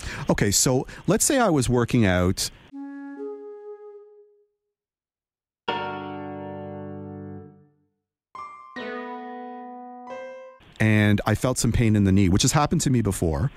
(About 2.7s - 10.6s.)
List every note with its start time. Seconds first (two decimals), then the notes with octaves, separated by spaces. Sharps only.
2.72 C#4
3.18 G#4
5.69 G2 D3 D4 F#4 A#4
8.35 C6 D6
8.76 A3 B3 B4 A#6
10.07 C5 B5